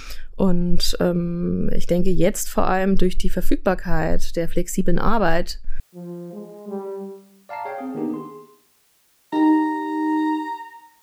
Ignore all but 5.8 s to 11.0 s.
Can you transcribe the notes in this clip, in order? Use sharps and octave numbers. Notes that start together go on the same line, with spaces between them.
F3
G#3
G3
D5 F5 A5 A#5 C7
G#4 C#5 F5 G5
C4 G#4
D#3 A#3 B3 D4 D#4 G4
G#4 C6
D#4 G4 A#5